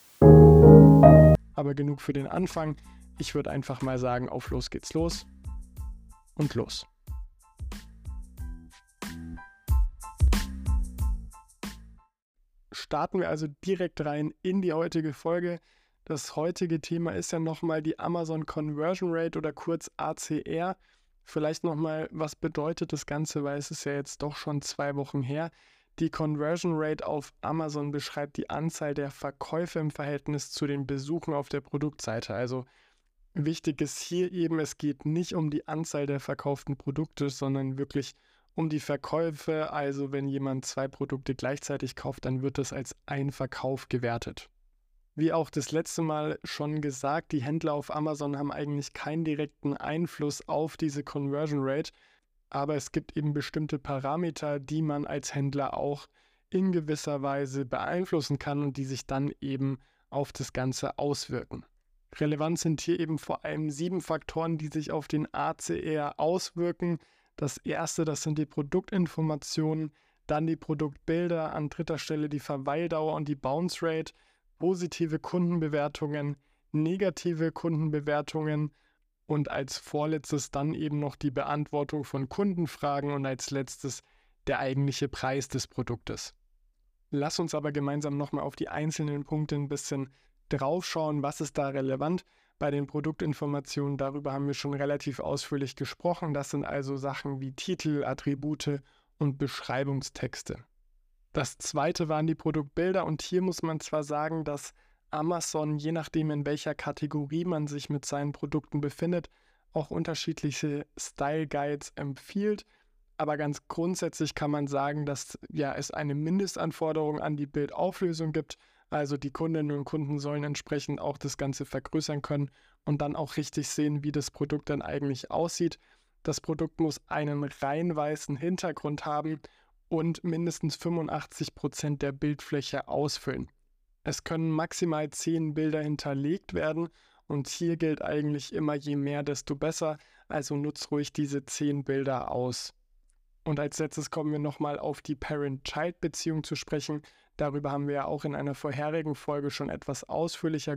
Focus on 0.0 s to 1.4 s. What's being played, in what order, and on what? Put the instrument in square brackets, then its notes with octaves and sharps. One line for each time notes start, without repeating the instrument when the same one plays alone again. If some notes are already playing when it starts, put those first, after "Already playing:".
[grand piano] D#2 G#4
G#4
D#3 G#3 C#4 A#4
D#2 D#5